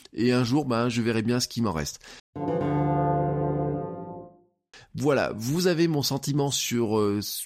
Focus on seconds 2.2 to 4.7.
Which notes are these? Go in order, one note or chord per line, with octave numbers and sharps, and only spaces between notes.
A1 G2 D3 F3
E3
D2 D3